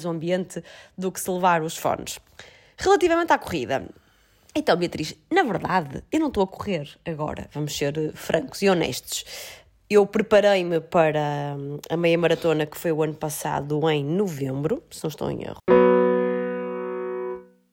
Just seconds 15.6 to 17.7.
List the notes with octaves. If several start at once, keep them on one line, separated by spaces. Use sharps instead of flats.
F#3 B3